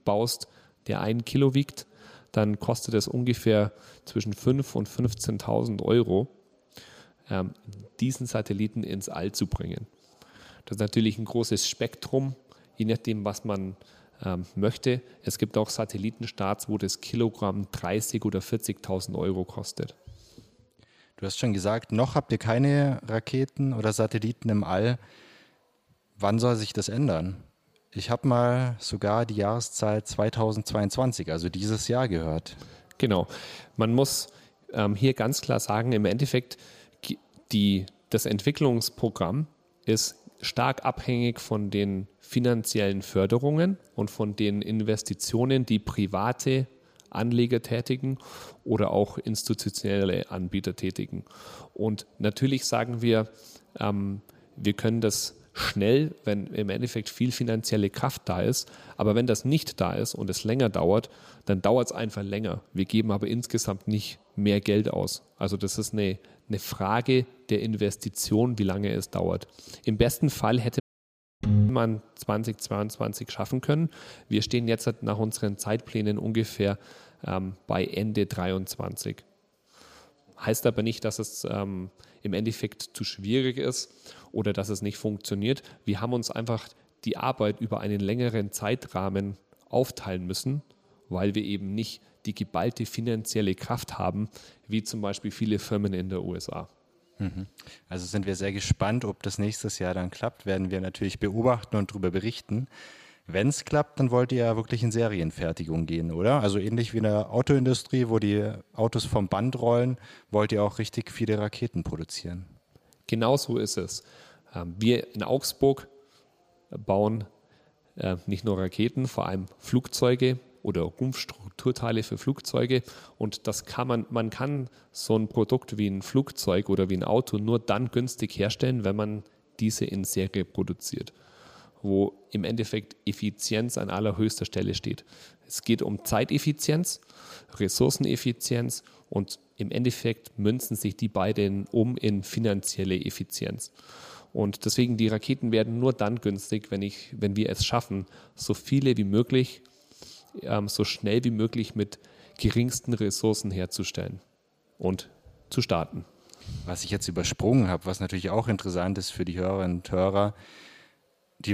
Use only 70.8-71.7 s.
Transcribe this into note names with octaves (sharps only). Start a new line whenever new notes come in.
G#2